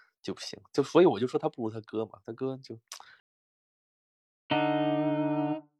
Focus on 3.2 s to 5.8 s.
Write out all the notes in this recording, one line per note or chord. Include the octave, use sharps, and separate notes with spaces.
D3 D#4